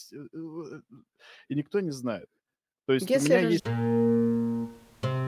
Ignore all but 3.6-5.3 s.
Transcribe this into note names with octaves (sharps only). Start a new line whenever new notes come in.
A#2 A#3
C3 C4